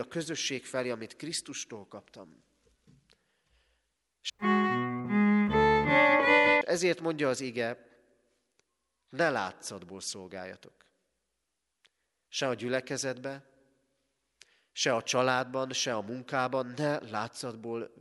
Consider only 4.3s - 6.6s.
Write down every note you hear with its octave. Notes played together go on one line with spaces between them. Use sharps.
G#3 F#4
B2
G#3
D2 A4
C#4 D4
D4 B4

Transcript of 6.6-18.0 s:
ezért mondja az ige, ne látszatból szolgáljatok. Se a gyülekezetbe, se a családban, se a munkában, ne látszatból